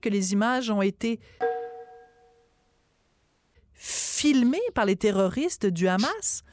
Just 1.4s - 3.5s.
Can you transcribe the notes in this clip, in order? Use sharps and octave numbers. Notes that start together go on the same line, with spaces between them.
A#4 F#5